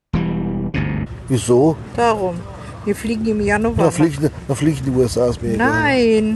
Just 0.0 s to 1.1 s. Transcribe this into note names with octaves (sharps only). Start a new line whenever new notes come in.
E1 E3 G3
G1 D2 G#2 C3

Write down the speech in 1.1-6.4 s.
Wieso? Darum. Wir fliegen im Januar. Na, fliege ich, dann flieg ich in die USA, ist mir egal. Nein.